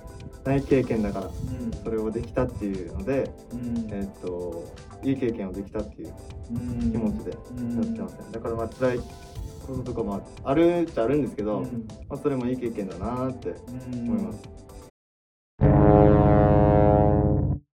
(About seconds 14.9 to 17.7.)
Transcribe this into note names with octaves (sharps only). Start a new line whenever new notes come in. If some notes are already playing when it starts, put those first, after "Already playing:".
F#1 C2 G#2 D3